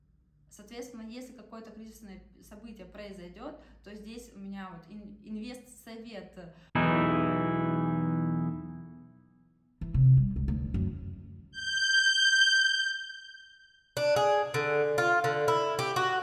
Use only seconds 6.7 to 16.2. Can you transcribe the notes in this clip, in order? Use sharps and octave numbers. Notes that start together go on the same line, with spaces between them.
B1 E2 E3 D#4 E4
E3
C3
G3
C#2
D2
F#2
G6
D4
G#4
D3
F4
D3
E4
G4
F#4